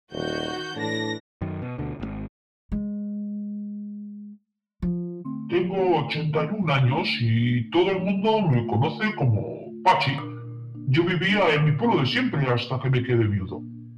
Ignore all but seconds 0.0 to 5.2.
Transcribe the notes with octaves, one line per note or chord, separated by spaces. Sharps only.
D#1 D#3 F#4 G6
A2 E3 D4 A#6
F#2 D#3
B2
D2 B2 D3
D#1 G#1
G#3
F3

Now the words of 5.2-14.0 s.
Tengo 81 años y todo el mundo me conoce como Pachi. Yo vivía en mi pueblo de siempre hasta que me quedé viudo.